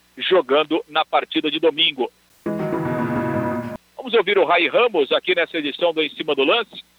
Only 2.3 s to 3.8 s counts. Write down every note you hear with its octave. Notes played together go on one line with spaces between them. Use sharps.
E3 G#3
D#3 F#3
C#3 E3
B2 D#3
A#2 C#3
A#2 C#3
G#2 B2
A#2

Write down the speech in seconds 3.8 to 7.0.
Vamos ouvir o Rai Ramos aqui nessa edição do Em Cima do Lance